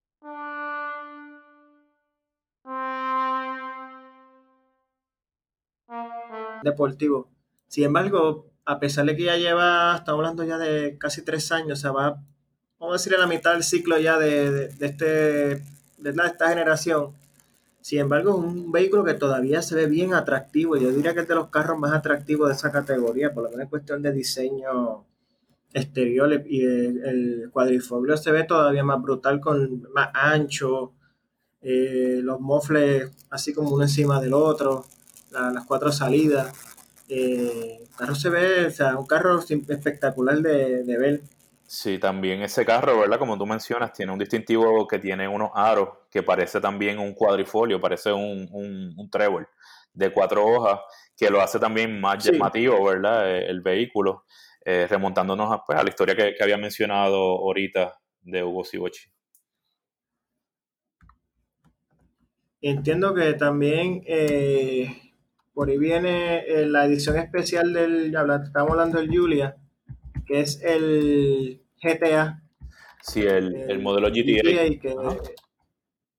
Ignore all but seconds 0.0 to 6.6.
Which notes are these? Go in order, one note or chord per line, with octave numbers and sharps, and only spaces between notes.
D4
C4
A#3
A3